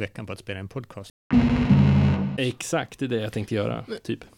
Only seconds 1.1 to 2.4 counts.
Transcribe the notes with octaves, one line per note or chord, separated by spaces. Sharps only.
G1 C2 A#3 B3
F2 C#3 G3 G#3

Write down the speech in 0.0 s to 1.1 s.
veckan på att spela en podcast.